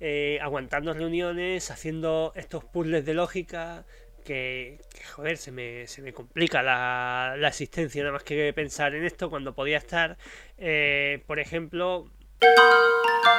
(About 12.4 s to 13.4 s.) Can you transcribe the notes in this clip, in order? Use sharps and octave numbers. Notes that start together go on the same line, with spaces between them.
A#4 F#5 G6 G#6
B5 C6 D#6 F6 G6
F6
A#5 A6
F5 D6 F6 G6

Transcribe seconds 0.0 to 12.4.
aguantando reuniones, haciendo estos puzzles de lógica, que, joder, se me, se me complica la, la, existencia nada más que pensar en esto cuando podía estar, eh, por ejemplo,